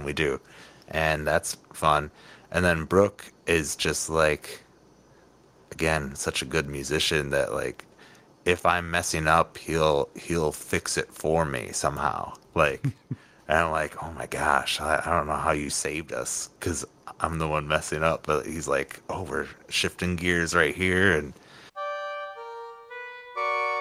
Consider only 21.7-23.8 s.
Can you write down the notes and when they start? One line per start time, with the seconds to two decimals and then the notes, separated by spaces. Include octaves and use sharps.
21.76 D5 G5
22.37 A#4
22.90 B4
23.36 F#4 A#4 D5 C#6 D6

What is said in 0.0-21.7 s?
we do, and that's fun. And then Brooke is just like, again, such a good musician that like, if I'm messing up, he'll he'll fix it for me somehow. Like, and I'm like, oh my gosh, I, I don't know how you saved us because I'm the one messing up. But he's like, oh, we're shifting gears right here, and